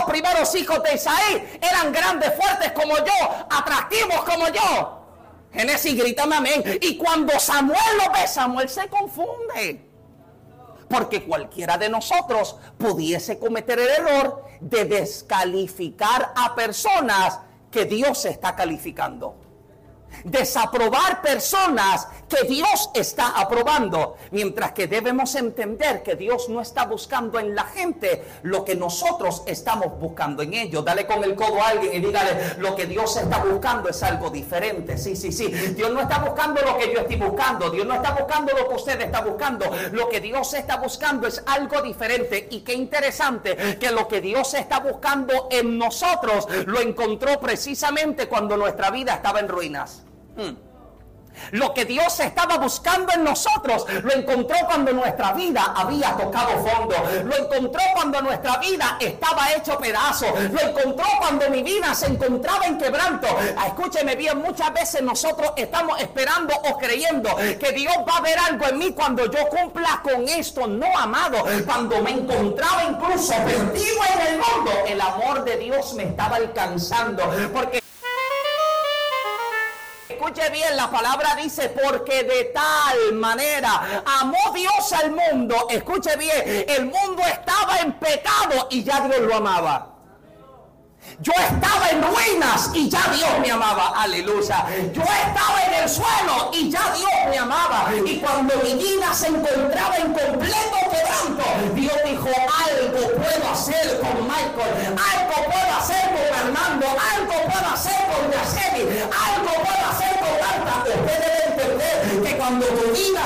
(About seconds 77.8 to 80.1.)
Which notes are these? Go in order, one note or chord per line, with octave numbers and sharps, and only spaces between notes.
B4
C5
C#5
D5
D#5
D5
C5
G#4
A#4
A4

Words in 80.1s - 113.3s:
escuche bien, la palabra dice, porque de tal manera amó Dios al mundo. Escuche bien, el mundo estaba en pecado y ya Dios lo amaba. Yo estaba en ruinas y ya Dios me amaba. Aleluya. Yo estaba en el suelo y ya Dios me amaba. Y cuando mi vida se encontraba en completo quebranto, Dios dijo, algo puedo hacer con Michael, algo puedo hacer con Armando, algo puedo hacer con Yaceli, algo puedo hacer cuando tu vida